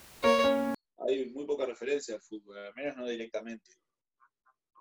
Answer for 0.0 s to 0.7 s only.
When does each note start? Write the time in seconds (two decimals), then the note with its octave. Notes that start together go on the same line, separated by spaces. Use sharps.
0.24 A#3 A#4 C#5
0.44 C#4 C#5